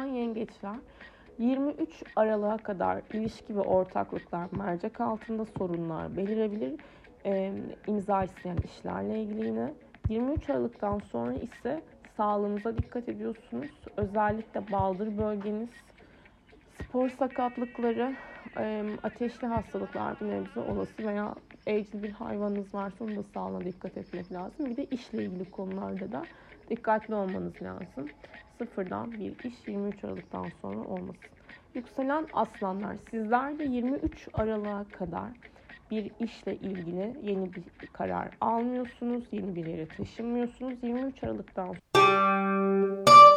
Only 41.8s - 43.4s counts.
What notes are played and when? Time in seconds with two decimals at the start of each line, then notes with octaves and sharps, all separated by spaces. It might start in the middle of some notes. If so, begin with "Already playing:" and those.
41.95 G3
43.07 D5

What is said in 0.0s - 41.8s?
yengeçler 23 Aralık'a kadar ilişki ve ortaklıklar mercek altında sorunlar belirebilir. E, imza isteyen işlerle ilgili yine. 23 Aralık'tan sonra ise sağlığınıza dikkat ediyorsunuz. Özellikle baldır bölgeniz, spor sakatlıkları, e, ateşli hastalıklar bir nebze olası veya evcil bir hayvanınız varsa onun da sağlığına dikkat etmek lazım. Bir de işle ilgili konularda da dikkatli olmanız lazım. Sıfırdan bir iş 23 Aralık'tan sonra olmasın. Yükselen aslanlar sizler de 23 Aralık'a kadar bir işle ilgili yeni bir karar almıyorsunuz, yeni bir yere taşınmıyorsunuz. 23 Aralık'tan